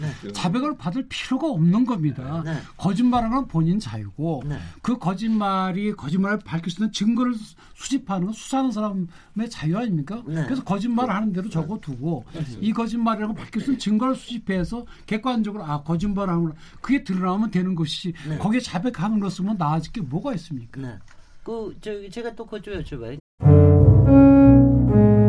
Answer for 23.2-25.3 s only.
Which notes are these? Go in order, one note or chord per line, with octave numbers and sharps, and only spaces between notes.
F#2 D3
C2 G#2
C#4
B1
A2 G#3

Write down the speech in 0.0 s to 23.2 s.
네. 자백을 받을 필요가 없는 겁니다. 네. 거짓말하는 건 본인 자유고 네. 그 거짓말이 거짓말을 밝힐 수 있는 증거를 수- 수집하는 건 수사하는 사람의 자유 아닙니까? 네. 그래서 거짓말을 하는 대로 적어두고 이 거짓말이라고 밝힐 수 있는 증거를 수집해서 객관적으로 아 거짓말하는 그게 드러나면 되는 것이 네. 거기에 자백하는 거 쓰면 나아질 게 뭐가 있습니까? 네. 그 저기 제가 또 그것 좀 여쭤봐요.